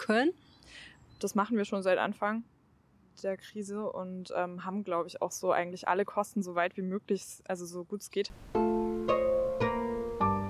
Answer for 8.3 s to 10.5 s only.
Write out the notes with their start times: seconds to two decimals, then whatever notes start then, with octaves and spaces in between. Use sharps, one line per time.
8.55 A3 F4 A4
9.08 C5 C#5 D#5
9.60 A#3 A#4 B4
10.20 G2 A5 D6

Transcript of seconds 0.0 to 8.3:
können. Das machen wir schon seit Anfang der Krise und ähm, haben, glaube ich, auch so eigentlich alle Kosten so weit wie möglich, also so gut es geht,